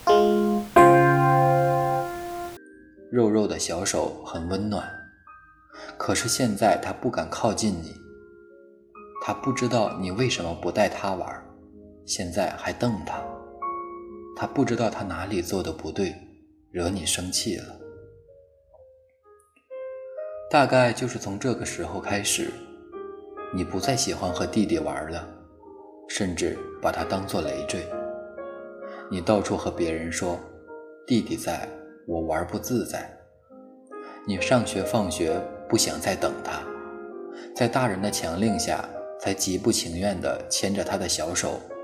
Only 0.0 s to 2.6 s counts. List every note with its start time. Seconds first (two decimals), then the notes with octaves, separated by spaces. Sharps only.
0.07 G#3 F4
0.76 C#3 F4 C5 G5